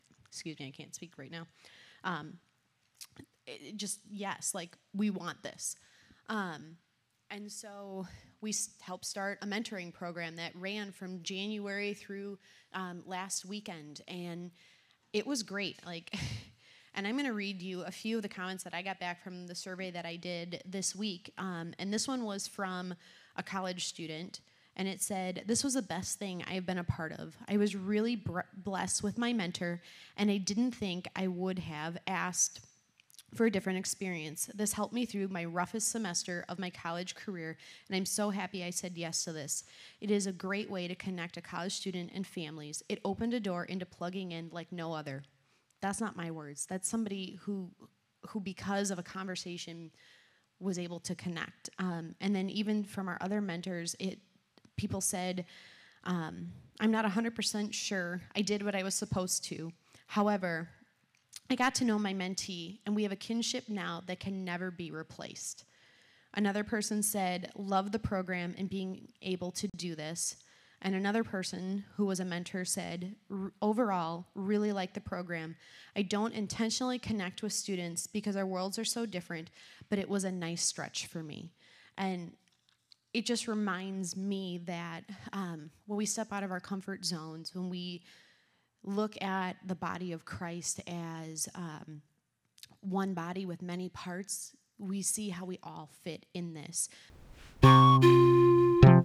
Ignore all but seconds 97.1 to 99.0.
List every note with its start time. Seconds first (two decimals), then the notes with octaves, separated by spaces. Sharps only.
97.63 C3 C#6
98.02 F4
98.83 C3 F3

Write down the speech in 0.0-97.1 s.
excuse me, I can't speak right now. Um, it just yes, like we want this. Um, and so we helped start a mentoring program that ran from January through um, last weekend, and it was great. Like, and I'm going to read you a few of the comments that I got back from the survey that I did this week. Um, and this one was from a college student, and it said, This was the best thing I've been a part of. I was really blessed with my mentor, and I didn't think I would have asked for a different experience. This helped me through my roughest semester of my college career, and I'm so happy I said yes to this. It is a great way to connect a college student and families. It opened a door into plugging in like no other. That's not my words. That's somebody who, who because of a conversation, was able to connect. Um, and then even from our other mentors, it people said, um, "I'm not 100% sure I did what I was supposed to. However, I got to know my mentee, and we have a kinship now that can never be replaced. Another person said, Love the program and being able to do this. And another person who was a mentor said, Overall, really like the program. I don't intentionally connect with students because our worlds are so different, but it was a nice stretch for me. And it just reminds me that um, when we step out of our comfort zones, when we look at the body of Christ as um, one body with many parts, we see how we all fit in this.